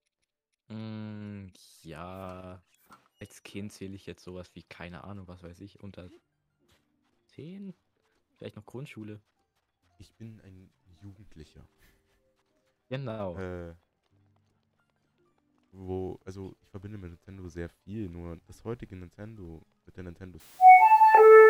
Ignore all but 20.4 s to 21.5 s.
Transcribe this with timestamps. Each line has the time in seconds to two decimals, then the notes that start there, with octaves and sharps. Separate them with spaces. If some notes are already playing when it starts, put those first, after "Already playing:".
20.60 F#5
20.80 A5
21.00 A5
21.17 A4